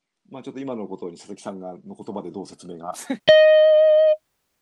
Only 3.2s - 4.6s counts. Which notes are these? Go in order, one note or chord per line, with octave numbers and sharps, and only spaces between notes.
D#5